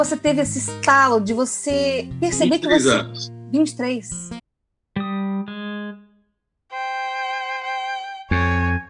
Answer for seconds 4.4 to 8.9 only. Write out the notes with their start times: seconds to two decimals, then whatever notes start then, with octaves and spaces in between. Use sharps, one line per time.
4.96 G3 D#6
5.48 G#3
6.72 C5 G5
7.64 G5
8.31 F2 C#5 G#5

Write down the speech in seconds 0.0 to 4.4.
você teve esse estalo de você perceber que você. anos. 23.